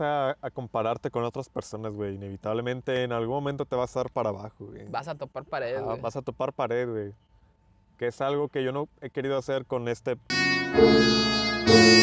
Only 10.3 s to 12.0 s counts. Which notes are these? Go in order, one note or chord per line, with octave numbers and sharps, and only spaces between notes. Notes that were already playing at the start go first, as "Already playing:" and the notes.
Already playing: F2 C#3 F#3 B3 F#4
C#2 B2 A3 G#4
A2 F3 A3 F4 F#4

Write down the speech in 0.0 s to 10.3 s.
a, a compararte con otras personas, güey, inevitablemente en algún momento te vas a dar para abajo, güey. Vas a topar pared, Ajá, güey. vas a topar pared, güey. Que es algo que yo no he querido hacer con este